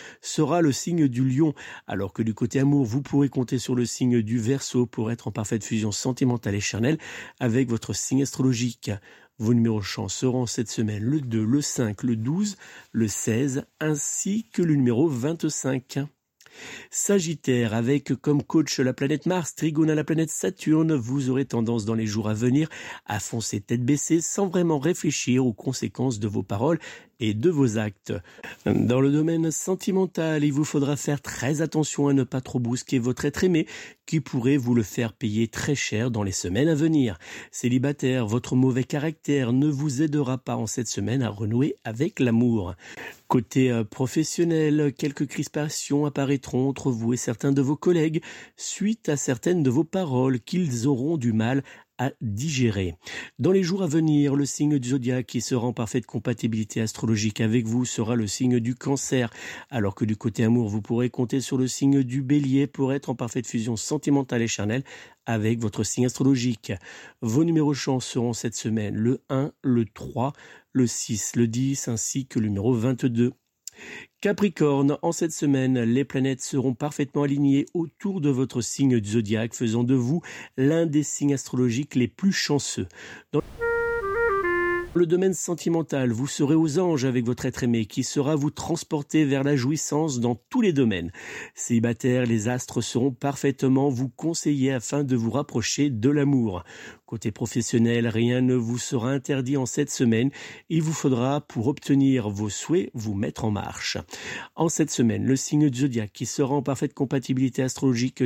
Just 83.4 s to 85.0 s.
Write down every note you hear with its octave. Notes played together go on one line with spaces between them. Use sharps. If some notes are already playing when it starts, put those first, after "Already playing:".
A#4
G4
A#4
G4
F4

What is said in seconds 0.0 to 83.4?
sera le signe du lion, alors que du côté amour, vous pourrez compter sur le signe du verso pour être en parfaite fusion sentimentale et charnelle avec votre signe astrologique. Vos numéros chance seront cette semaine le 2, le 5, le 12, le 16 ainsi que le numéro 25. Sagittaire, avec comme coach la planète Mars, Trigone à la planète Saturne, vous aurez tendance dans les jours à venir à foncer tête baissée sans vraiment réfléchir aux conséquences de vos paroles et de vos actes. Dans le domaine sentimental, il vous faudra faire très attention à ne pas trop brusquer votre être aimé qui pourrait vous le faire payer très cher dans les semaines à venir. Célibataire, votre mauvais caractère ne vous aidera pas en cette semaine à renouer avec l'amour. Côté euh, professionnel, quelques crispations apparaîtront entre vous et certains de vos collègues suite à certaines de vos paroles qu'ils auront du mal à digérer. Dans les jours à venir, le signe du zodiaque qui sera en parfaite compatibilité astrologique avec vous sera le signe du cancer, alors que du côté amour, vous pourrez compter sur le signe du bélier pour être en parfaite fusion sentimentale et charnelle avec votre signe astrologique. Vos numéros chance seront cette semaine le 1, le 3, le 6, le 10 ainsi que le numéro 22. Capricorne, en cette semaine, les planètes seront parfaitement alignées autour de votre signe du zodiaque, faisant de vous l'un des signes astrologiques les plus chanceux. Dans